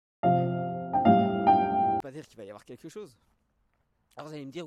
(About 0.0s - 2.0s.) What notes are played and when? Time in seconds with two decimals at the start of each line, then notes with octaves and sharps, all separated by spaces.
0.23 C3 F3 F5
0.93 G5
1.05 A2 G3 F5
1.47 G5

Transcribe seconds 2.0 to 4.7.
pas dire qu'il va y avoir quelque chose. Alors vous allez me dire,